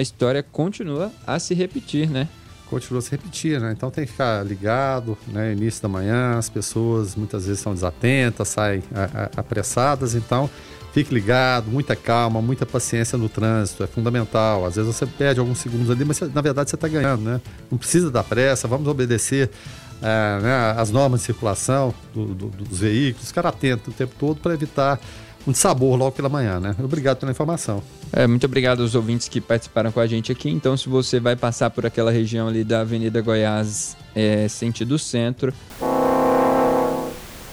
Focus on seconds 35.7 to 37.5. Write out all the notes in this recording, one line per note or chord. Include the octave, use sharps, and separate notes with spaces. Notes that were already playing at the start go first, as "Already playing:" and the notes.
B2 E3 A#3 C4